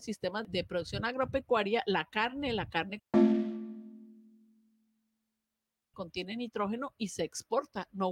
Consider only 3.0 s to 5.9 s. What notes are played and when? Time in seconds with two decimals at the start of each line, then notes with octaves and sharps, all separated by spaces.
3.14 G#3 A3 C4 F4 D#5